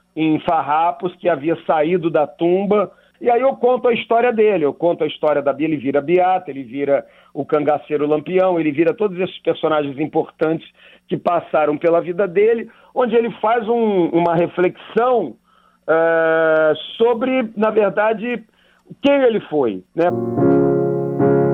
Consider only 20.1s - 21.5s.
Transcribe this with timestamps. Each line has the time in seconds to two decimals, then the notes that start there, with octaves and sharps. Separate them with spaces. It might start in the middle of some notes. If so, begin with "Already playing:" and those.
Already playing: A#2 F#3 C#4 F4
20.37 C#3 F3 G#3 C#4
21.19 C#3 F3 G#3 C#4